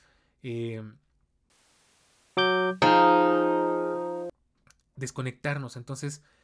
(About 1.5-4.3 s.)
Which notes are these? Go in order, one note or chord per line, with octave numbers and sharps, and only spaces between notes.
F#3 D6 G6
F3 D#4 G#4 F6